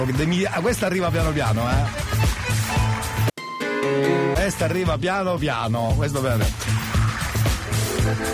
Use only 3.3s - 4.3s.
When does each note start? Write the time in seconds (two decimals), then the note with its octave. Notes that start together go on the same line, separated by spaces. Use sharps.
3.37 C6
3.60 D4 G#4 B4 C5
3.83 C#3
4.03 F3 B4 G#5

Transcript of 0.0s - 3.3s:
de- ah, questa arriva piano piano, eh.